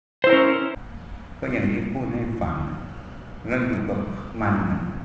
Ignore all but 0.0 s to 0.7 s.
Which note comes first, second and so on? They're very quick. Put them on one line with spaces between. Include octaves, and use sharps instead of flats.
C5 E4 A#4 C#4